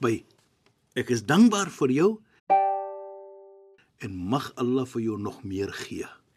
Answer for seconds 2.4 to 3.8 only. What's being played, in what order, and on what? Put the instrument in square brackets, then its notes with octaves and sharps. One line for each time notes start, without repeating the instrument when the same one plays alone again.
[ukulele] G4 D5 G5 A5